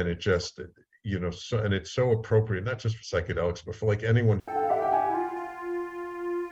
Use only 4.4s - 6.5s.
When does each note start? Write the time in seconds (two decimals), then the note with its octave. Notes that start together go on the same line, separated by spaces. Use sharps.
4.48 A4 G5
4.56 F#5
4.63 F5
4.70 G4 E5 F#5
4.82 G5
4.92 G4 F#5 G#5
5.10 E4
5.14 F4
5.37 F4